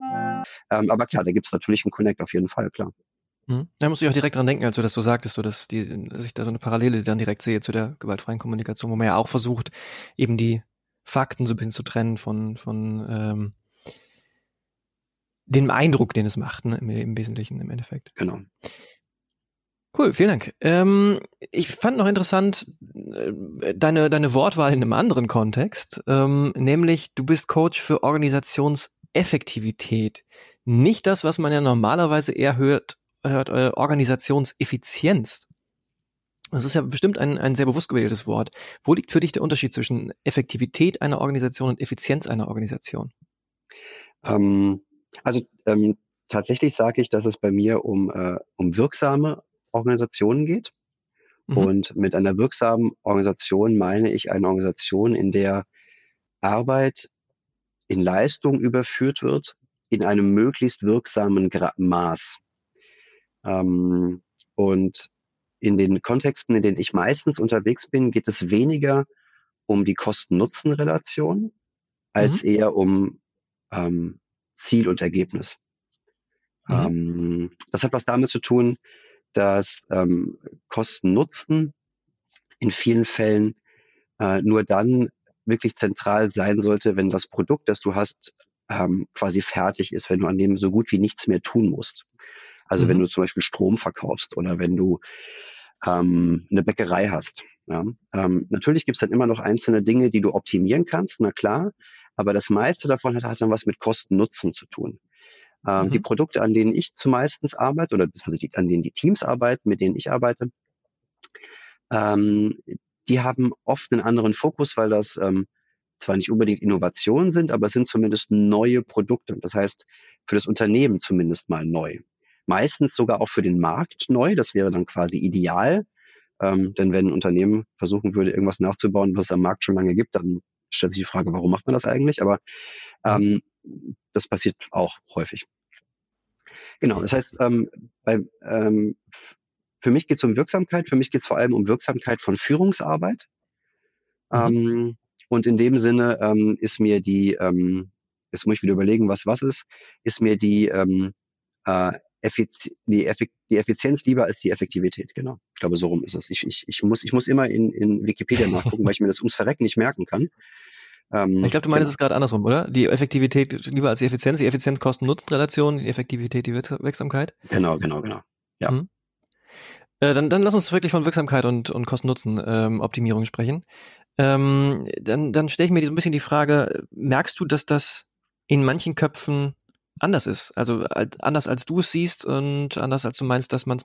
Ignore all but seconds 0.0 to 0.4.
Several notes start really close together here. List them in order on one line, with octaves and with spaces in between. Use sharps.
C4 A#2 F3 A3